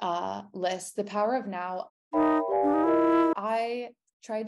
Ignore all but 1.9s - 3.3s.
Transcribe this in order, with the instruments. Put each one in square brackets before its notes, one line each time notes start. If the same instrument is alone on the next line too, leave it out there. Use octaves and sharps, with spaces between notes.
[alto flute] D#4 [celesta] A#4 C#5 E5 G5 B5
[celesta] G4 B4 D5 F5 G#5
[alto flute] D4
D#4
[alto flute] E4 [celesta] F4 A#4 D#5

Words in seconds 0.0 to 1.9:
uh, list the power of now